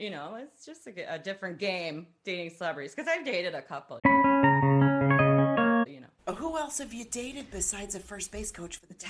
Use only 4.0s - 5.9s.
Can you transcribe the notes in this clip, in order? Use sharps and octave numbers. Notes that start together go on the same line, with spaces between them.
C#4 B5
C#4
C#3 A#5
C#3
C#4
C#3
C#5
C#3 D#5
C#4
A#3 C#5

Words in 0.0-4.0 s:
You know, it's just a, a different game dating celebrities because I've dated a couple,